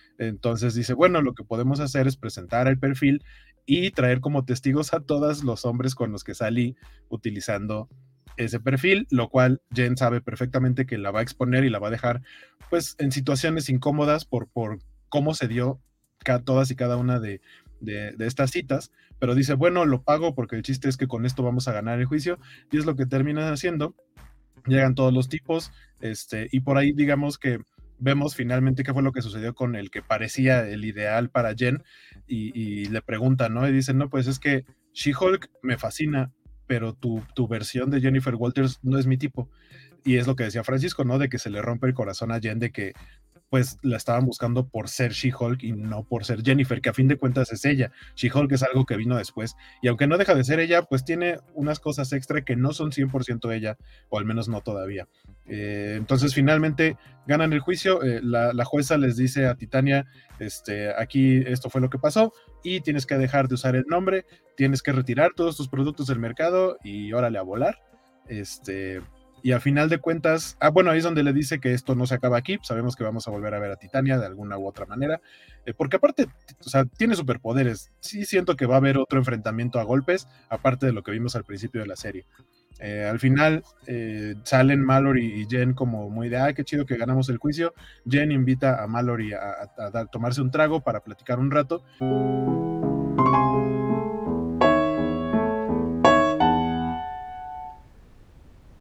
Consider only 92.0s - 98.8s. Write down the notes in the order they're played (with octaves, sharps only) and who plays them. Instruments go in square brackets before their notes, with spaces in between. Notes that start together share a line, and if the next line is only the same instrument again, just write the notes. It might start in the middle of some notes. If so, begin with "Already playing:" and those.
Already playing: [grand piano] C3 F#5
G#3
E3
C#2
C3 C6
C#6
G#5 C6
G#3
A3
E2
D#3 C#5 E5
E2
A3
E2
D#3 C#5 E5
E2 F#5 A5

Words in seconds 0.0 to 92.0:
Entonces dice, bueno, lo que podemos hacer es presentar el perfil y traer como testigos a todos los hombres con los que salí utilizando ese perfil, lo cual Jen sabe perfectamente que la va a exponer y la va a dejar pues en situaciones incómodas por, por cómo se dio todas y cada una de, estas citas, pero dice, bueno, lo pago porque el chiste es que con esto vamos a ganar el juicio, y es lo que terminan haciendo. Llegan todos los tipos, este, y por ahí digamos que vemos finalmente qué fue lo que sucedió con el que parecía el ideal para Jen, y, le preguntan, ¿no? Y dicen, no, pues es que She-Hulk me fascina, pero tu, tu, versión de Jennifer Walters no es mi tipo. Y es lo que decía Francisco, ¿no? De que se le rompe el corazón a Jen, de que pues la estaban buscando por ser She-Hulk y no por ser Jennifer, que a fin de cuentas es ella. She-Hulk es algo que vino después. Y aunque no deja de ser ella, pues tiene unas cosas extra que no son 100% ella, o al menos no todavía. Eh, entonces finalmente ganan el juicio. Eh, la, jueza les dice a Titania, este, aquí esto fue lo que pasó y tienes que dejar de usar el nombre, tienes que retirar todos tus productos del mercado y órale a volar. Este, y al final de cuentas, ah, bueno, ahí es donde le dice que esto no se acaba aquí. Sabemos que vamos a volver a ver a Titania de alguna u otra manera. Eh, porque aparte, o sea, tiene superpoderes. Sí siento que va a haber otro enfrentamiento a golpes, aparte de lo que vimos al principio de la serie. Eh, al final eh, salen Mallory y Jen como muy de, ah, qué chido que ganamos el juicio. Jen invita a Mallory a, tomarse un trago para platicar un rato